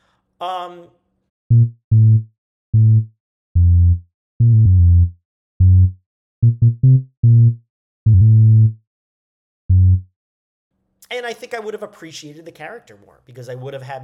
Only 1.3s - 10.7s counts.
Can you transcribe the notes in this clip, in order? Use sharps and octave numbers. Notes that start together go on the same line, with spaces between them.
A#2
A2
A2
F2
A#2
A2
F#2
F2
F#2
A#2
A#2
C3
A#2
A2
F#2
A2
F#2